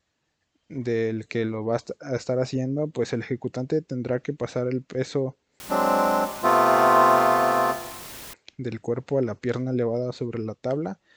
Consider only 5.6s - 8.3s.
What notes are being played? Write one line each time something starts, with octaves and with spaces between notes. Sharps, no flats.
F#3 G#3 C4 D4
C3 A3 B3 C4 F4